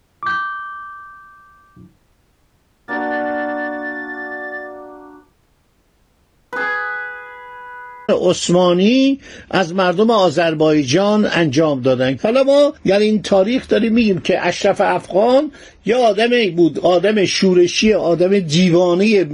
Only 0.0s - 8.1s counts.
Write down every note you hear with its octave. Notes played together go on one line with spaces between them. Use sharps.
D6 G6
A#3 D4 F#4 A6
G#4 B4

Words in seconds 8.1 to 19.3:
عثمانی از مردم آذربایجان انجام دادند حالا ما در این تاریخ داریم میگیم که اشرف افغان یا آدمی بود آدم شورشی آدم دیوانه